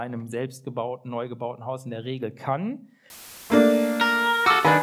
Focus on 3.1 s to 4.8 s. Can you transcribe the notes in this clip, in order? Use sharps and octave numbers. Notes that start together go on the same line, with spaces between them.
A3 A#3 D4
A#4
F#4 A4 D6 E6 F6
D#3 D4 B4 G#5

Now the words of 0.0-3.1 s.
einem selbstgebauten, neu gebauten Haus in der Regel kann,